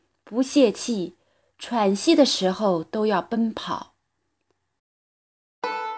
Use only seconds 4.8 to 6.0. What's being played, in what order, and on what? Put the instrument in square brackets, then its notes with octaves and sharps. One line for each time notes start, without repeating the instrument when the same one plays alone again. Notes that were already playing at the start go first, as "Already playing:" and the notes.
[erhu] A4 [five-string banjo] B4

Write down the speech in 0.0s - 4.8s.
不泄气，喘息的时候都要奔跑。